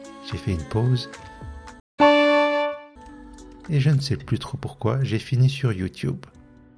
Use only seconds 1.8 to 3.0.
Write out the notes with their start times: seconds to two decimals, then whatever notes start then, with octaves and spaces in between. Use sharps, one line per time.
2.00 D4 D5 A5 C#6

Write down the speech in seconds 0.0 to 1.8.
j'ai fait une pause